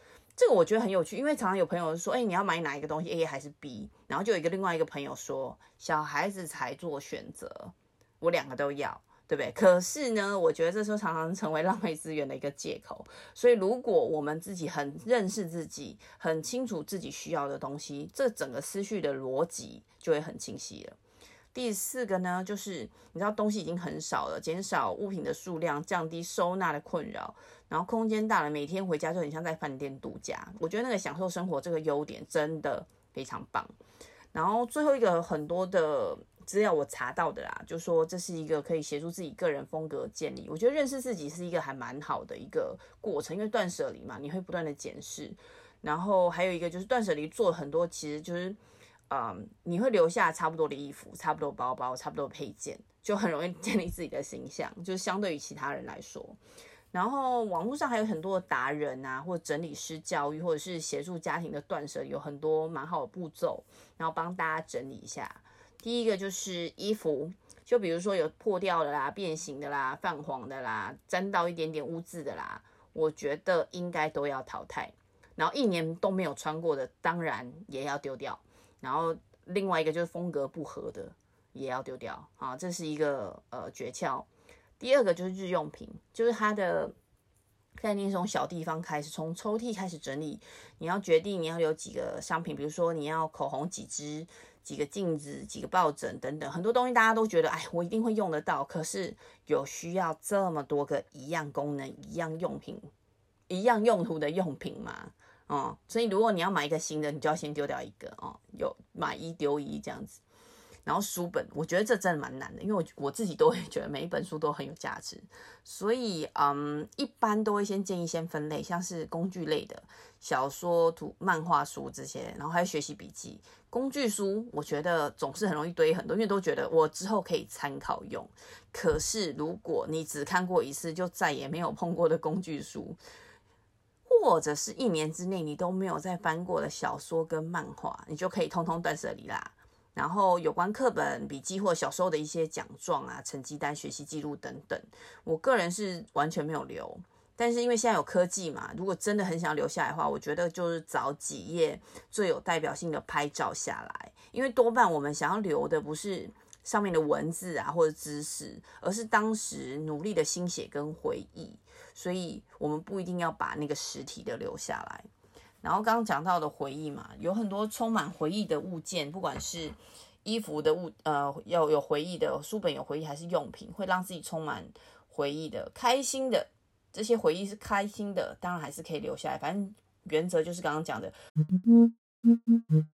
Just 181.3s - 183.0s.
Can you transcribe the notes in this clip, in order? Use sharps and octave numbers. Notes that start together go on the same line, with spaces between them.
D#3
F#3
A#3
A#3
A#3
D#3